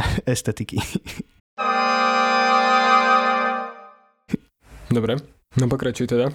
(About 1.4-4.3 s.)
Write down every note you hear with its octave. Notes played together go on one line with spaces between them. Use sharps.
G#3 A#3 C5 D5 G5 D#6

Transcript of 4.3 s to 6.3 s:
Dobre. No pokračuj teda.